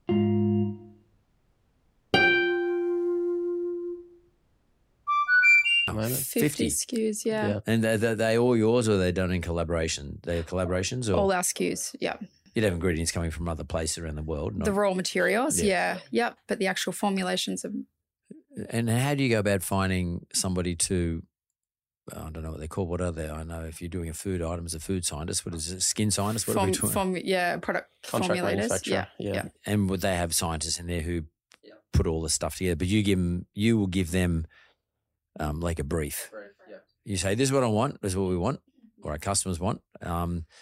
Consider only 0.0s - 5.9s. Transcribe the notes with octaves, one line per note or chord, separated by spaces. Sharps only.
G#2 F4
F4 G5
D6
F#6
D7
F7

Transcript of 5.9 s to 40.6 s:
at the moment. 50, 50. SKUs, yeah. Yeah. And are they, they all yours, or are they done in collaboration? They're collaborations, or All our SKUs, yeah. You'd have ingredients coming from other places around the world. not- The raw materials, Yeah. yeah. Yep. But the actual formulations are and how do you go about finding somebody to? I don't know what they call. What are they? I know if you're doing a food item as a food scientist, what is it? Skin scientist? What are we doing? form, yeah, product Contract formulators. Yeah. Yeah. yeah. and would they have scientists in there who put all the stuff together? But you give them, you will give them um, like a brief. You say, "This is what I want. This is what we want, or our customers want." Um,